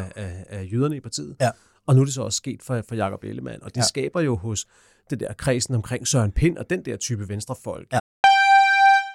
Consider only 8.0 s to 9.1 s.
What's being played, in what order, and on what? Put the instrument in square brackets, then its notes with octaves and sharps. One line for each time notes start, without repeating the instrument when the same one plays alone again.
[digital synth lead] G5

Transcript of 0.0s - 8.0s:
af, af, af jyderne i partiet. Ja. Og nu er det så også sket for, for Jacob Ellemann. Og det ja. skaber jo hos det der kredsen omkring Søren Pind og den der type venstrefolk ja.